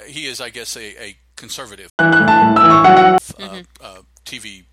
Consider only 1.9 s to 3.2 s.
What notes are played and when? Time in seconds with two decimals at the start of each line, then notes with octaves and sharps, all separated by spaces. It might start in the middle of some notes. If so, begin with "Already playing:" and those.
1.99 E3 F#6
2.12 F#6
2.20 A2
2.28 A5
2.42 A2
2.56 E6
2.63 E3
2.70 C#6
2.84 F#3 F#5
2.97 F#5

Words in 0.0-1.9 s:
he is, I guess, a, a conservative